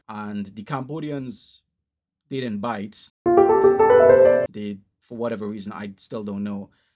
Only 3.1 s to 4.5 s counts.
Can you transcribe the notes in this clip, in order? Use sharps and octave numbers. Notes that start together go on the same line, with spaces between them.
F4
G4
A4
G4
A4
B4
E5
C5
D5